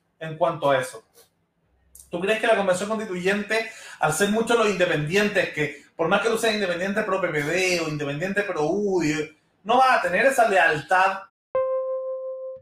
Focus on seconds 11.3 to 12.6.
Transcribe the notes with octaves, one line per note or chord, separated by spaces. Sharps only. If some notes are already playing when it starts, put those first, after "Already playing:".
C5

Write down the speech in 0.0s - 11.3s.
en cuanto a eso. ¿Tú crees que la convención constituyente, al ser muchos los independientes, que por más que tú seas independiente pro PPD o independiente pro UDI, no va a tener esa lealtad